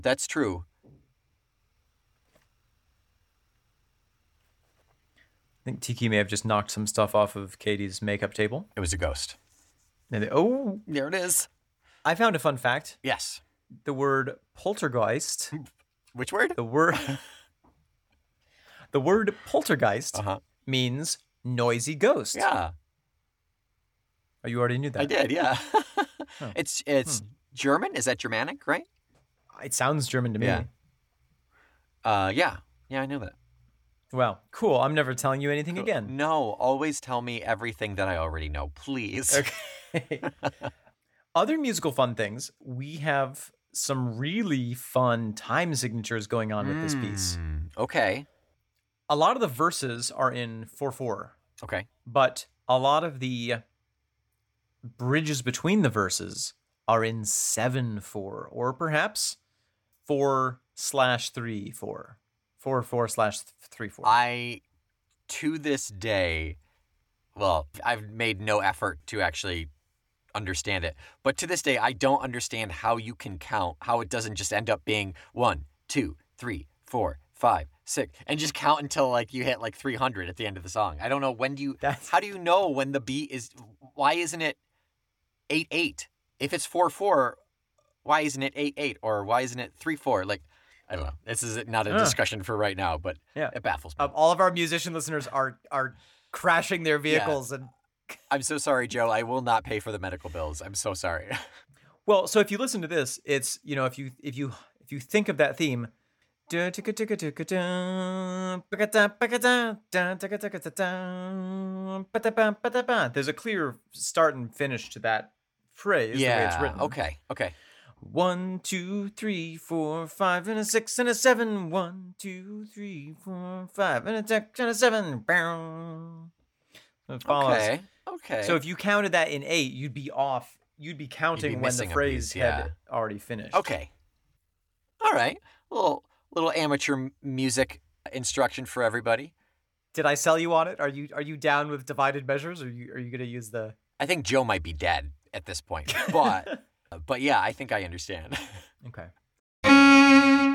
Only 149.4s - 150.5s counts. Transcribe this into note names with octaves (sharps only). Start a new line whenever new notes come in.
C#4